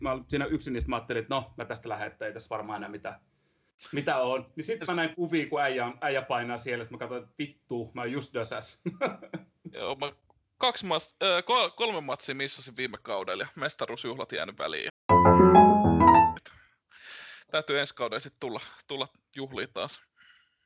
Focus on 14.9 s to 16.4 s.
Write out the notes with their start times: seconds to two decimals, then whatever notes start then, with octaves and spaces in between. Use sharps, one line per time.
15.09 F2 B5
15.25 F2
15.39 F#3
15.55 G#3 G#5
15.70 G#3
15.84 E2
16.00 E3 B5
16.07 A#5
16.14 A5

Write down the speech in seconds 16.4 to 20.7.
Että täytyy ensi kaudella sitten tulla, tulla juhliin taas.